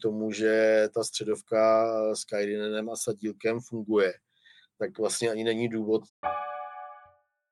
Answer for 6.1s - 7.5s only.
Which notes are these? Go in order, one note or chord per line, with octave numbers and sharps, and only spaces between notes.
D5 F#5 G#5 D6